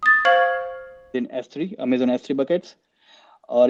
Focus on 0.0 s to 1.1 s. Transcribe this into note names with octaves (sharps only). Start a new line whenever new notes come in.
D#6 A6
C5 F5 C#6 F6 G#6 F#7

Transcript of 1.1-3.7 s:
in S3, Amazon S3 buckets, or